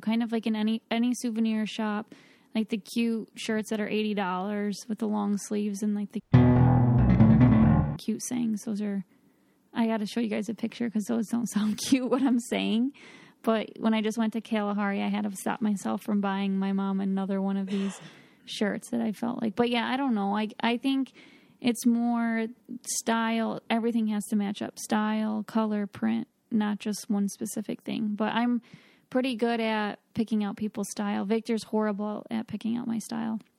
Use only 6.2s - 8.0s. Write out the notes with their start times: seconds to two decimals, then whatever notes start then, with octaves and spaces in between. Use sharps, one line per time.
6.33 E2 B2 B3
6.55 E1
6.77 A2
6.98 B1
7.09 F#3
7.19 A2 D3 A3
7.30 E3
7.40 B2 D3 B3
7.51 A2 A3
7.62 E1